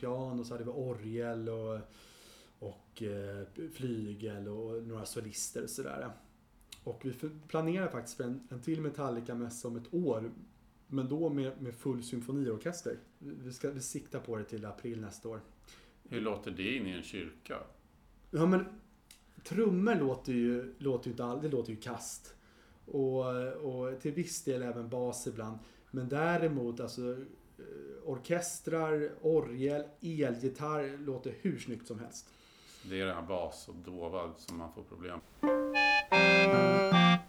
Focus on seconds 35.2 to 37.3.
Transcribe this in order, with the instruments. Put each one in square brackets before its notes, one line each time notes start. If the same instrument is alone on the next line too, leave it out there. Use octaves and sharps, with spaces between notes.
[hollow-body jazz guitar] D4 C5
[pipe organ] D5 G#5
[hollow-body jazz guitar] F2 A#5 [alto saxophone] G3 [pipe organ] C5 F5 G#5
[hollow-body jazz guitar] B2 F3 [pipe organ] F6
[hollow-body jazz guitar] F3 G5 [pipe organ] A#3 D6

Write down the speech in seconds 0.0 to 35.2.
piano. Så hade vi orgel och, och eh, flygel och några solister och sådär. Och vi planerar faktiskt för en, en till Metallica-mässa om ett år. Men då med, med full symfoniorkester. Vi, ska vi sikta på det till april nästa år. Hur låter det in i en kyrka? Ja men trummor låter ju, låter ju inte all, det låter ju kast. Och, och till viss del även bas ibland. Men däremot alltså eh, orkestrar, orgel, elgitarr låter hur snyggt som helst. Det är det här bas och dova som man får problem